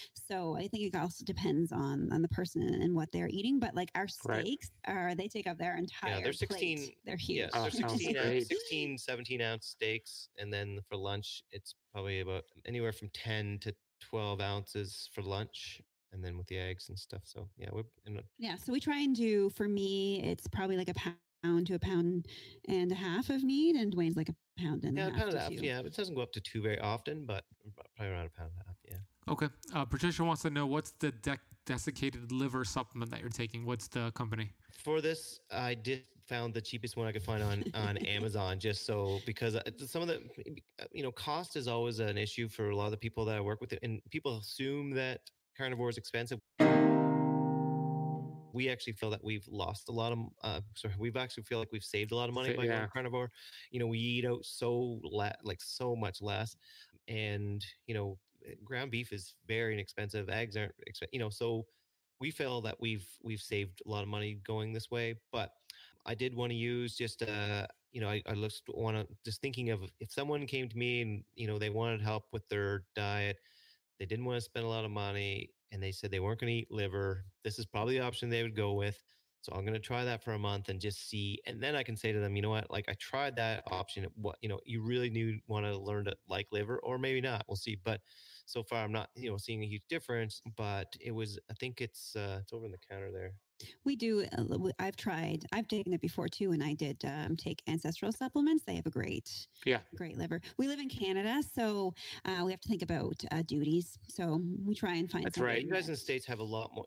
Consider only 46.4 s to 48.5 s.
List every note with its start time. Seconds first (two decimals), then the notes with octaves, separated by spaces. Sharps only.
46.60 C3 D#3 A#3 D#4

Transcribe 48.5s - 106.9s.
We actually feel that we've lost a lot of uh sorry, we've actually feel like we've saved a lot of money by yeah. going carnivore. You know, we eat out so le- like so much less and you know ground beef is very inexpensive. Eggs aren't you know, so we feel that we've we've saved a lot of money going this way, but I did want to use just uh you know, I, I just want to just thinking of if someone came to me and you know they wanted help with their diet, they didn't want to spend a lot of money, and they said they weren't going to eat liver. This is probably the option they would go with. So I'm going to try that for a month and just see, and then I can say to them, you know what, like I tried that option. What you know, you really need want to learn to like liver, or maybe not. We'll see. But so far, I'm not you know seeing a huge difference. But it was, I think it's uh, it's over in the counter there. We do. Uh, I've tried. I've taken it before too, and I did um, take ancestral supplements. They have a great, yeah, great liver. We live in Canada, so uh, we have to think about uh, duties. So we try and find. That's right. You guys in the states have a lot more.